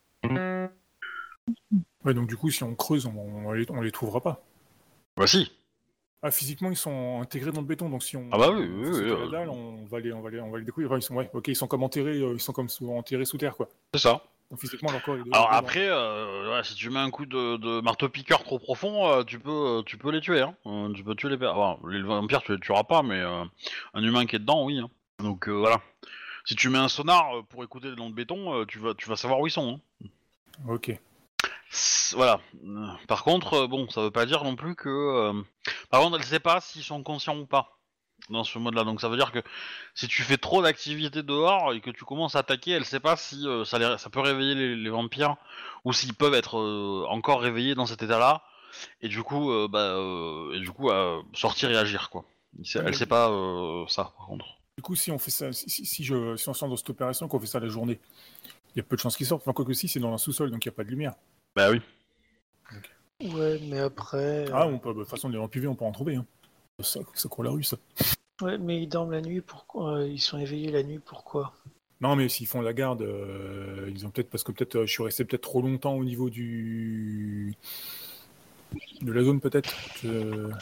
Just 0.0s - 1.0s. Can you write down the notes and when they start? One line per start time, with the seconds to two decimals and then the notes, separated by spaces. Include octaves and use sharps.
0.24 A#2
0.30 C3
0.36 F#3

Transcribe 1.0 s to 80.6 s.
Ouais, donc du coup, si on creuse, on, on, les, on les trouvera pas. Bah, si. Ah, physiquement, ils sont intégrés dans le béton, donc si on. Ah bah oui, oui, oui, la dalle, on va les, on va les, on va les découvrir. Enfin, ils sont, ouais, ok, ils sont comme enterrés, ils sont comme sous, enterrés sous terre, quoi. C'est ça. Donc physiquement, leur corps. il est- Alors il est après, euh, ouais, si tu mets un coup de, de marteau-piqueur trop profond, euh, tu peux, euh, tu peux les tuer. Hein. Euh, tu peux tuer les, per- enfin, les vampires, tu les tueras pas, mais euh, un humain qui est dedans, oui. hein. Donc euh, voilà. Si tu mets un sonar euh, pour écouter dans le béton, euh, tu vas, tu vas savoir où ils sont. hein. dans- Ok. Voilà. Euh, Par contre, euh, bon, ça veut pas dire non plus que. euh, Par contre, elle sait pas s'ils sont conscients ou pas dans ce mode-là. Donc ça veut dire que si tu fais trop d'activités dehors et que tu commences à attaquer, elle sait pas si euh, ça, les- ça peut réveiller les, les vampires ou s'ils peuvent être euh, encore réveillés dans cet état-là. Et du coup, euh, bah, euh, et du coup, euh, sortir et agir quoi. Elle sait- pas euh, ça par contre. Du coup, si on fait ça, si, si- si je, si on lance dans cette opération, qu'on fait ça la journée, il y a peu de chances qu'ils sortent. Enfin, quoi que si, c'est dans un sous-sol, donc il n'y a pas de lumière. Bah oui. Ouais, mais après. Ah, on peut, de toute façon, des PV, on peut en trouver. Hein. Ça, ça court la rue, ça. Ouais, mais ils dorment la nuit, pourquoi euh, Ils sont éveillés la nuit, pourquoi? Non, mais s'ils font la garde, euh, ils ont peut-être parce que peut-être euh, je suis resté peut-être trop longtemps au niveau du de la zone, peut-être.